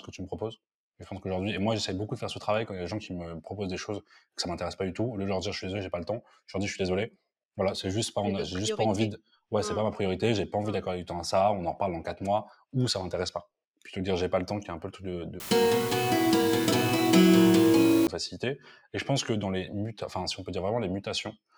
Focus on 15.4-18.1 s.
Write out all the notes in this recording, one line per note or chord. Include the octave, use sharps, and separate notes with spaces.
A#3 F#4
B2
B2 F#4
E4
A#3 E4
B2
E4
B2 F#4
E4
F#3 E4
A#2
A#2
C#4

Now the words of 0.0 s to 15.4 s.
ce que tu me proposes. Je pense qu'aujourd'hui, et moi j'essaie beaucoup de faire ce travail quand il y a des gens qui me proposent des choses que ça m'intéresse pas du tout. Au lieu de leur dire je suis désolé, j'ai pas le temps, je leur dis je suis désolé. Voilà, c'est juste pas, j'ai juste pas envie de, ouais, c'est pas ma priorité, j'ai pas envie d'accorder du temps à ça, on en parle dans quatre mois, ou ça m'intéresse pas. Plutôt que dire j'ai pas le temps, qui est un peu le truc de, de,